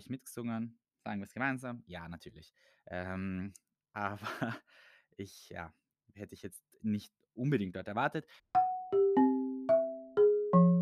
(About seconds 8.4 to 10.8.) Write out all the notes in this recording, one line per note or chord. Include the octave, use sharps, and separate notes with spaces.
F#5
G4
C4
E5
G#4
F3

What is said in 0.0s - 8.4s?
ich mitgesungen. Sagen wir es gemeinsam? Ja, natürlich. Ähm, aber ich, ja, hätte ich jetzt nicht unbedingt dort erwartet.